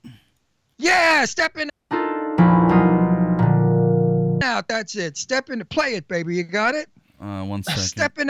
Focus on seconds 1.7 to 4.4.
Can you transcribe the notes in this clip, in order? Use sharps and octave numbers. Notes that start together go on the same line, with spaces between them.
D4 D#4 F4 A4
A#1 E2 F3 E4 D6
B1 F4 D#6
A#2 D3